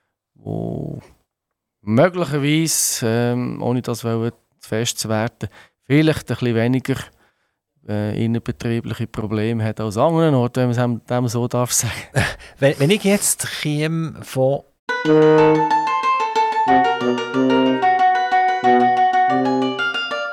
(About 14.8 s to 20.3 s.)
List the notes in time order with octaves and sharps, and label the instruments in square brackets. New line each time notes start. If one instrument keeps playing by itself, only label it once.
[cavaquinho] B4
[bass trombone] D#3 [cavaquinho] B4
[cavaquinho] B4
A4
A5
A5
C5
C5
A4
A4
A5
[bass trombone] C3 [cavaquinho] F#4
[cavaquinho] A#4
[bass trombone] B2 [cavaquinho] D5
[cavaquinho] A#4
[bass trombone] C3 [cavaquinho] D5
[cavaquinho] A#4
D#4
F#4
F#4
B4
F#4
B4
[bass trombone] B2 [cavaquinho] F#4
[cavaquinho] F#4
F#4
F#4
[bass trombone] C3 [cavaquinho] D5
[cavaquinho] G#5
D5
F5
F5
D5